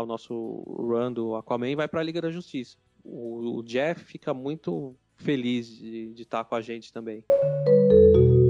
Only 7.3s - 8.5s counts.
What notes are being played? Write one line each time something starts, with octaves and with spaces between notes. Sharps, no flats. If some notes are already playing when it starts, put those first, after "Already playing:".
Already playing: C#5
D3
G3 B4
E2 A4
B2 F#4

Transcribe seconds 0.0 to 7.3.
o nosso run do Aquaman, vai para a Liga da Justiça. O, o, Jeff fica muito feliz de, de estar com a gente também.